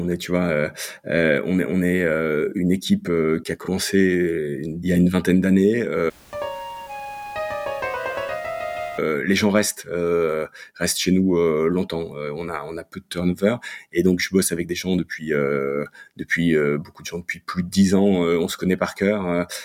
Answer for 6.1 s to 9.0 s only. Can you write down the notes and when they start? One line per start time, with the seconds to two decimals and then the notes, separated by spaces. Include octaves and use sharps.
6.33 D5
6.42 C#5 A#5
6.88 G#5
7.36 D#5
7.50 D5
7.66 C#5
7.82 C5 F#5
7.94 B4
7.98 E5
8.06 C5 F5
8.14 C#5 E5
8.29 D#5 F5
8.45 E5
8.60 D#5
8.76 D#5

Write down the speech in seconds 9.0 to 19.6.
les gens restent, restent chez nous longtemps. on a, on a peu de turnover, et donc je bosse avec des gens depuis, depuis beaucoup de gens depuis plus de dix ans. on se connaît par cœur,